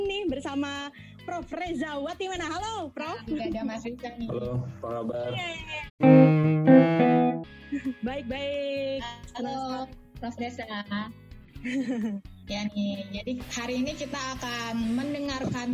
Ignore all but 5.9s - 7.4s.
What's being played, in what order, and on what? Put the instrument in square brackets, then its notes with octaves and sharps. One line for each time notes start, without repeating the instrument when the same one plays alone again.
[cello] D#3 [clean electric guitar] C4
[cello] E3 [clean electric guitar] C4
[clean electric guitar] B3